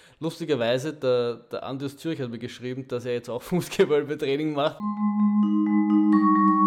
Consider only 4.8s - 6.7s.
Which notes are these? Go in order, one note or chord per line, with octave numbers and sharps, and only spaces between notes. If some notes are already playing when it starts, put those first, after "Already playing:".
Already playing: G#3 C6
G#3
G#3
D#4
G#3
D#4
G3 C#6
G3
C#6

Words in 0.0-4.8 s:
Lustigerweise, der, der Andi aus Zürich hat mir geschrieben, dass er jetzt auch Fußgewölbetraining macht